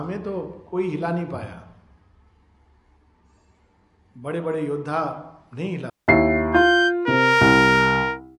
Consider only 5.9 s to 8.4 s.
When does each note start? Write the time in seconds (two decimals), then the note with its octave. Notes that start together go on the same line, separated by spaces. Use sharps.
6.08 D#2 E4 C7
6.54 F4 G6
7.08 C3 A#4
7.41 C2